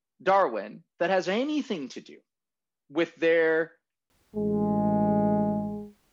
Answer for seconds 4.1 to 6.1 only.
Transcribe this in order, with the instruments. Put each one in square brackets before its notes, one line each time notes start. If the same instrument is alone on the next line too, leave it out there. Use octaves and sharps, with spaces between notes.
[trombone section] A1 G#3